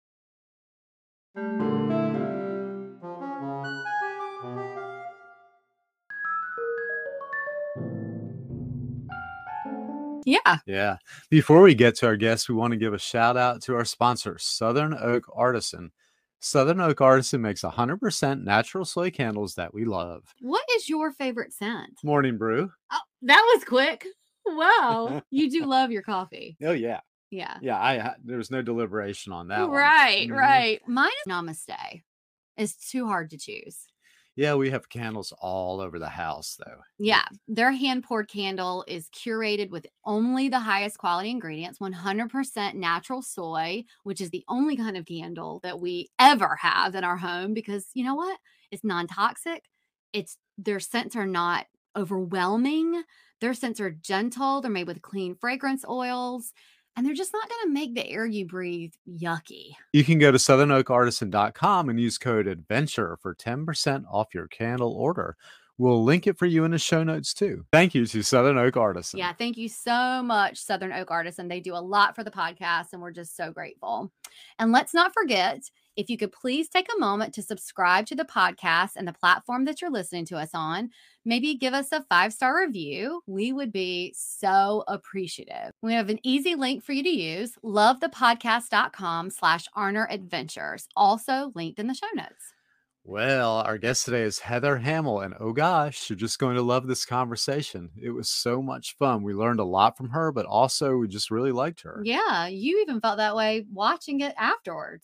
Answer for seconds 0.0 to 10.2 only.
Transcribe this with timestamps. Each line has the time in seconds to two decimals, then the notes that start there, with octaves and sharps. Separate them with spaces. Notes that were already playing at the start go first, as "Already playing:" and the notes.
1.36 G3 A3
1.59 A#2 D3
1.90 E4
2.13 C3 G3 F4 F5
3.02 F3
3.20 C#4
3.40 C#3
3.64 F#6
3.85 G#5
4.01 G4
4.19 D6
4.42 B2
4.55 G4
4.76 F5
6.10 G#6
6.25 E6
6.42 F#6
6.58 A#4
6.78 G#6
6.89 D#5
7.06 C#5
7.21 C#6
7.33 A6
7.47 D5
7.76 A2 C3 E3 F3 A#3
8.49 G#1 E2 A#2 C#3
9.09 F#5 G5 F6
9.47 F#5 G#5 A5
9.65 A3 C4 C#4
9.89 D4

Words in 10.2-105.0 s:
yeah. Yeah. Before we get to our guests, we want to give a shout out to our sponsor, Southern Oak Artisan. Southern Oak Artisan makes 100% natural soy candles that we love. What is your favorite scent? Morning brew. Oh, that was quick. Wow. you do love your coffee. Oh, yeah. Yeah. Yeah. I There was no deliberation on that one. Right, Mhm. right. Mine is Namaste. It's too hard to choose. Yeah, we have candles all over the house, though. Yeah, their hand poured candle is curated with only the highest quality ingredients, 100% natural soy, which is the only kind of candle that we ever have in our home because you know what? It's non-toxic. It's their scents are not overwhelming. Their scents are gentle. They're made with clean fragrance oils, and they're just not going to make the air you breathe yucky. You can go to southernoakartisan.com and use code ADVENTURE for 10% off your candle order. We'll link it for you in the show notes too. Thank you to Southern Oak Artisan. Yeah, thank you so much, Southern Oak Artisan. They do a lot for the podcast, and we're just so grateful. And let's not forget if you could please take a moment to subscribe to the podcast and the platform that you're listening to us on, maybe give us a five star review. We would be so appreciative. We have an easy link for you to use lovethepodcast.com slash Arner Adventures, also linked in the show notes. Well, our guest today is Heather Hamel, and oh gosh, you're just going to love this conversation. It was so much fun. We learned a lot from her, but also we just really liked her. Yeah, you even felt that way watching it oh afterwards.